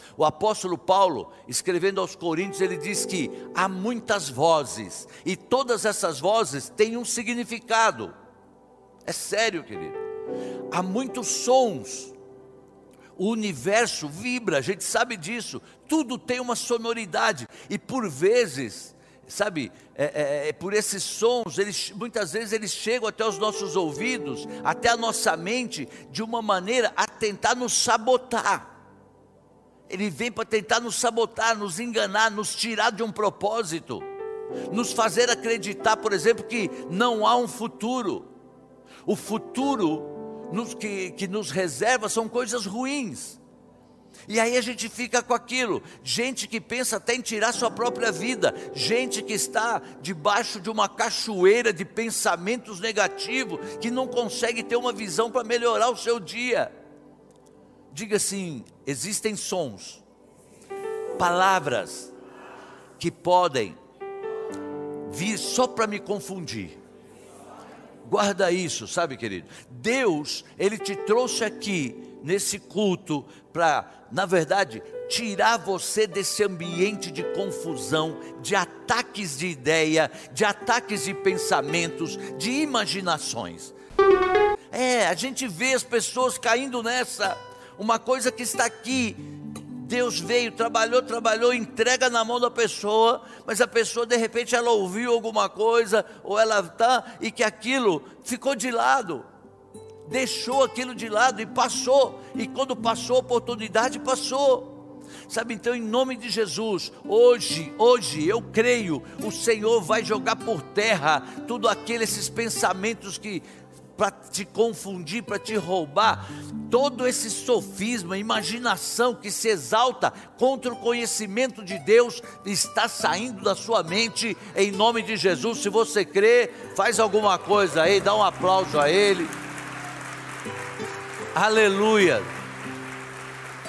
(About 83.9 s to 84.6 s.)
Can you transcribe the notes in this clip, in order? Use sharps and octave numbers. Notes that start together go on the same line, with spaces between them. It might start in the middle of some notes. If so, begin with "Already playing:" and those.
G4
F#4
F#4
G#4